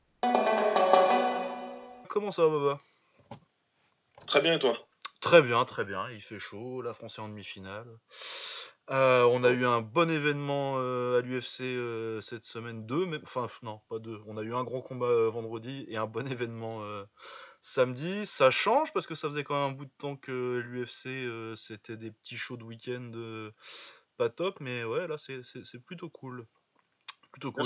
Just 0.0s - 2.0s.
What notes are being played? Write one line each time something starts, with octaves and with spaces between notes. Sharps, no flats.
B3
A3
A3
G#3
F#3
F#3
B3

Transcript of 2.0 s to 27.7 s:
Comment ça va Baba Très bien et toi? Très bien, très bien. Il fait chaud, la France est en demi-finale. Euh, on a eu un bon événement euh, à l'UFC euh, cette semaine, deux, mais enfin non, pas deux. On a eu un gros combat vendredi et un bon événement samedi. Ça change parce que ça faisait quand même un bout de temps que l'UFC c'était des petits shows de week-end pas top, mais ouais là c'est plutôt cool. Plutôt cool.